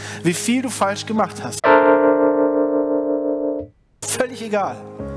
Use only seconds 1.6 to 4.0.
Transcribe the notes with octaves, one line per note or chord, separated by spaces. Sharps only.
D4 A4 A#4 C5 D5 E5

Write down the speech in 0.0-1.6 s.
Wie viel du falsch gemacht hast.